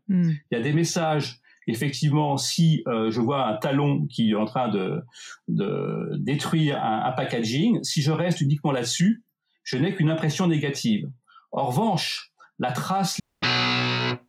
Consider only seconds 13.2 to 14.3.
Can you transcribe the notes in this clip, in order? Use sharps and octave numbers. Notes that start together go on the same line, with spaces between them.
B2 F#3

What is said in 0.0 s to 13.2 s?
Hmm. Il y a des messages effectivement, si je vois un talon qui est en train de, de détruire un, un, packaging, si je reste uniquement là-dessus, je n'ai qu'une impression négative. En revanche, la trace